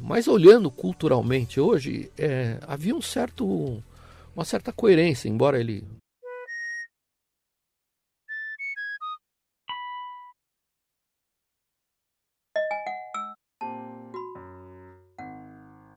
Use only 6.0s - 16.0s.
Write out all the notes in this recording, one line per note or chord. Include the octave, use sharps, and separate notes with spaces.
B4
A#6
A6
C#7
G#6
D#6
B5
D#5
G#5
F#5
E6
A#2 C4 G4 A5
F#4 B5
F#2
G#1 F#5